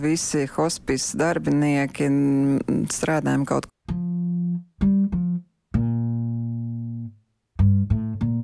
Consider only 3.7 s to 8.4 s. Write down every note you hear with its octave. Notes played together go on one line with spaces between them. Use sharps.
F3
G3
F3
A#2
G2
A2
A#2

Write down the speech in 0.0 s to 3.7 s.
visi hospis darbinieki strādājam kaut